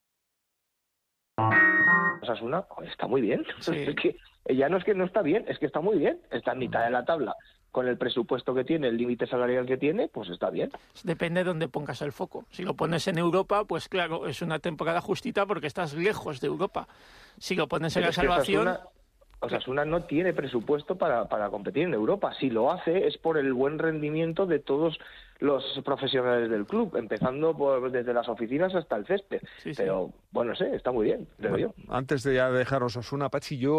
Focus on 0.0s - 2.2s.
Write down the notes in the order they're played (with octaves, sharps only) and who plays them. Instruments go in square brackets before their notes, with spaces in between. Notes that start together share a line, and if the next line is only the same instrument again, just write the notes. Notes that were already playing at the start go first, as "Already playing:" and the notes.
[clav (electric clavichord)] A2
[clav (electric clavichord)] F#3 D#4 E4 [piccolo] A#6
[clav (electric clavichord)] F3 G3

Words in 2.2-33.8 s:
Osasuna, joder, está muy bien. Sí. Es que ya no es que no está bien, es que está muy bien. Está en mitad de la tabla. con el presupuesto que tiene, el límite salarial que tiene, pues está bien. Depende de dónde pongas el foco. Si lo pones en Europa, pues claro, es una temporada justita porque estás lejos de Europa. Si lo pones en la salvación... Osasuna no tiene presupuesto para, para competir en Europa. Si lo hace es por el buen rendimiento de todos los profesionales del club, empezando por, desde las oficinas hasta el césped. Pero, bueno, sé, está muy bien, creo yo. Antes de ya dejaros Osasuna, Pachi, yo